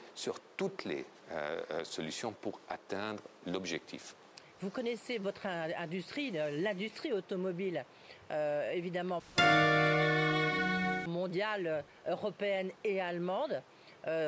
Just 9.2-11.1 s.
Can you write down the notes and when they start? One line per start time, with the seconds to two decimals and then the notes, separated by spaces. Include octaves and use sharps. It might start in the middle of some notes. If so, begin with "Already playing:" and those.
9.38 D#3 F#4 D5 F5
10.51 F#2 F#5